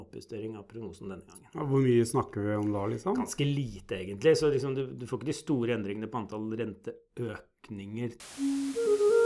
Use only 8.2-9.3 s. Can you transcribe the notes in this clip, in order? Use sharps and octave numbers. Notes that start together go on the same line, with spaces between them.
C#4
A#4
G#4
G#4
A#4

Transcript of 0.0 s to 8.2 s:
oppjustering av prognosen denne gangen. Ja, hvor mye snakker vi om da, liksom? Ganske lite, egentlig. Så liksom, du, du, får ikke de store endringene på antall renteøkninger,